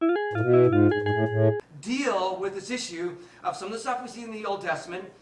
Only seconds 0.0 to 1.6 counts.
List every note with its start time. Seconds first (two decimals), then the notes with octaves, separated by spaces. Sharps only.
0.01 E4
0.09 F4
0.16 G#4
0.33 A2 F4
0.40 B2
0.54 E4
0.67 G#2
0.73 F4
0.91 G#2 G#4
1.02 G#2
1.06 A2 G#4
1.29 A2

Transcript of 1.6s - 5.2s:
deal with this issue of some of the stuff we see in the Old Testament